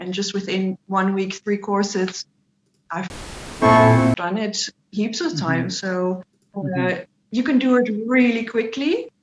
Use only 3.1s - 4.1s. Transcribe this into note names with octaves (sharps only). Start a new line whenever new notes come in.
A#2 C4 E4 A4 C#6
A4